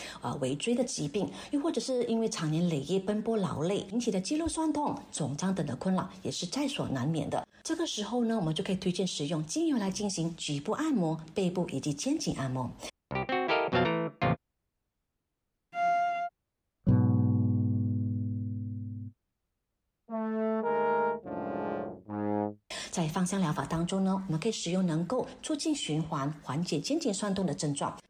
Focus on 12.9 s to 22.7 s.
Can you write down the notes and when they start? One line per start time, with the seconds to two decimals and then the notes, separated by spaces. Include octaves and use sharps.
13.11 C2 G4
13.29 C4 F#4
13.48 E4 G4 A4 A#4 D#5 F5
13.72 F2 B2 F#3 C4 F5 A5
13.85 E3 A3 A#5
14.22 A1 D#2 C3 F3 F4
15.75 F5
16.87 G#2 B2 F#3
20.10 A3
20.63 D#2 G#3 A3 A#4
21.25 C#2 F#2 A2 F3 G#3 D4
22.08 G#2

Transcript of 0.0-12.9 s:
啊尾椎的疾病，又或者是因为常年累月奔波劳累引起的肌肉酸痛、肿胀等的困扰，也是在所难免的。这个时候呢，我们就可以推荐使用精油来进行局部按摩、背部以及肩颈按摩。